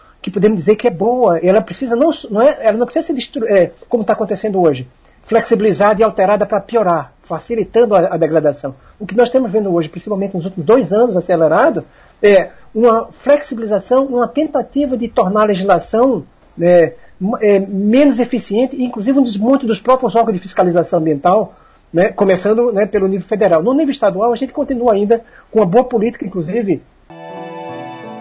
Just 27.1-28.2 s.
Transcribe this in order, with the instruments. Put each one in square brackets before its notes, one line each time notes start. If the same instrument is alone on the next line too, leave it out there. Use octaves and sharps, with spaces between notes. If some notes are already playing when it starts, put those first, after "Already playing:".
Already playing: [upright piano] E3 [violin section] E4 B4 D5 F#5 A5
[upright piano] F#3
E3
B2
C#3
A3